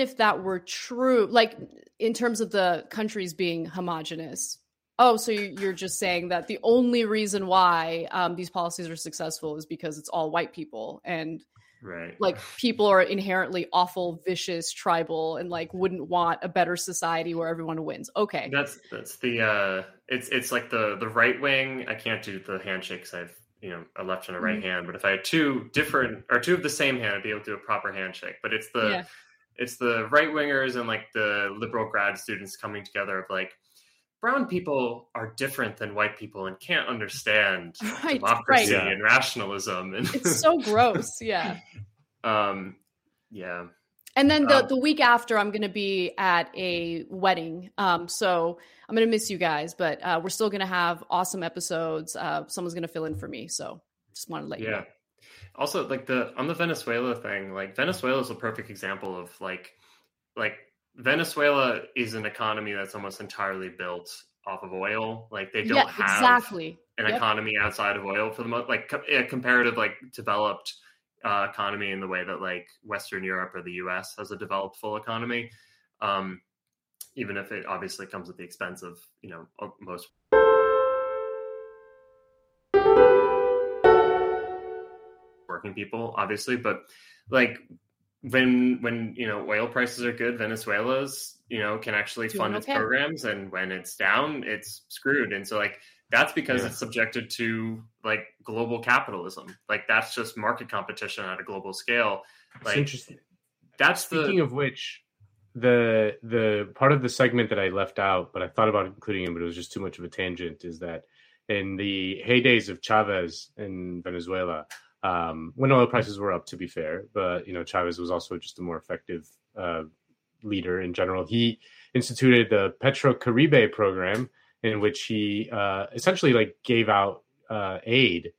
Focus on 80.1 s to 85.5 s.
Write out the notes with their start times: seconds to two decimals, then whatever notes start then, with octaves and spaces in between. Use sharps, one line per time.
80.32 A4 C5
82.74 G4
82.85 A4
82.96 G4 B4
83.84 F#4 A4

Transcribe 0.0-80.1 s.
if that were true, like in terms of the countries being homogenous, Oh, so you- you're just saying that the only reason why um, these policies are successful is because it's all white people and Right. like people are inherently awful, vicious, tribal, and like wouldn't want a better society where everyone wins. Okay, That's that's the uh it's it's like the the right wing. I can't do the handshakes I've you know a left and a right Mhm. hand. But if I had two different or two of the same hand, I'd be able to do a proper handshake. But it's the Yeah. it's the right wingers and like the liberal grad students coming together of like brown people are different than white people and can't understand Right, democracy right. and rationalism and it's so gross. Yeah. um yeah And then the, Um, the week after, I'm going to be at a wedding. Um, so I'm going to miss you guys, but uh, we're still going to have awesome episodes. Uh, someone's going to fill in for me. So just want to let you yeah know. also like the on the venezuela thing like venezuela is a perfect example of like like venezuela is an economy that's almost entirely built off of oil like they don't Yeah, have exactly. an Yep. economy outside of oil for the most like a comparative like developed uh, economy in the way that like western europe or the us has a developed full economy um even if it obviously comes at the expense of you know most